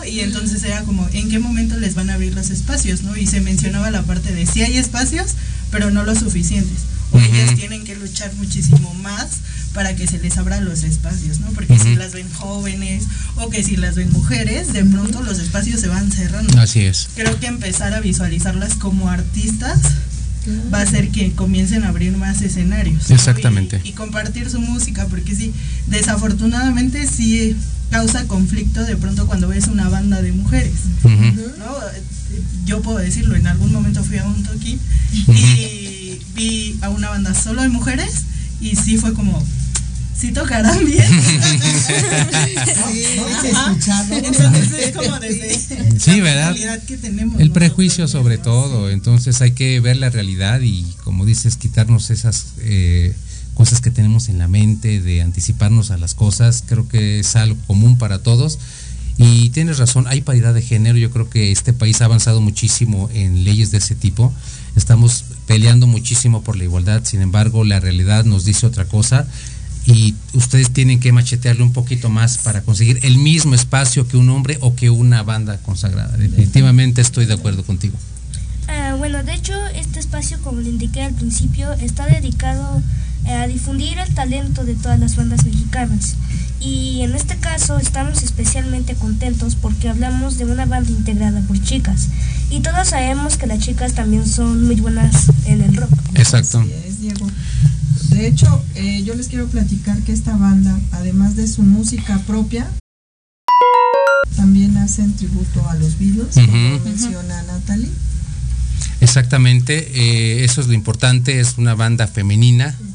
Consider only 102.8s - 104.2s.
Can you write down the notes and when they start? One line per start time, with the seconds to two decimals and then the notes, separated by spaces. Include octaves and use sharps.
103.48 B5
103.61 B4
103.74 A#5
103.94 C#5
104.07 F6